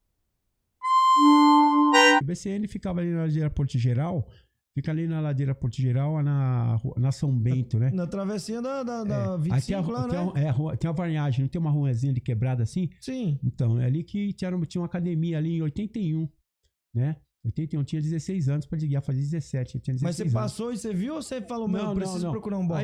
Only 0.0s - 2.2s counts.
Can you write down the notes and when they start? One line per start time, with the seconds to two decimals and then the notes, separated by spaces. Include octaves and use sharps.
0.84 C6
1.17 D4
1.93 B4 G5 A#5